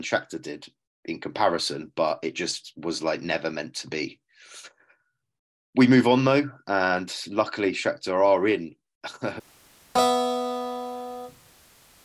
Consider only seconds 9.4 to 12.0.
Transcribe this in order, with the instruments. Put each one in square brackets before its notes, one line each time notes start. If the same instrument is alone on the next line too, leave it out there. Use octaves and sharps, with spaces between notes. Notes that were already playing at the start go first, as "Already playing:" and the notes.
[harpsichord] B3 E5